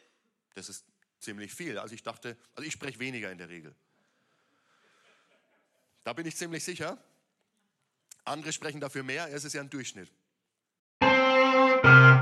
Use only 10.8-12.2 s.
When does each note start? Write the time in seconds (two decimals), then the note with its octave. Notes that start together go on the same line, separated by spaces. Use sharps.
11.02 C4 C5 A5
11.84 C3 A#4 F6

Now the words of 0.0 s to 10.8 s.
Das ist ziemlich viel. Also ich dachte, also ich spreche weniger in der Regel. Da bin ich ziemlich sicher. Andere sprechen dafür mehr. Es ist ja ein Durchschnitt.